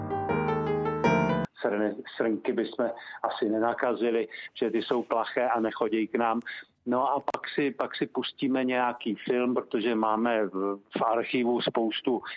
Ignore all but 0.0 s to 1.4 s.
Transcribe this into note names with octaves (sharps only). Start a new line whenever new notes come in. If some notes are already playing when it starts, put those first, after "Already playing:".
Already playing: G#1 G2 D#3 G3 A#3
G4
D#2 D#3 G#3 A#4
A4
G#4
A4
D#2 D3 F3 A3 A#4
B4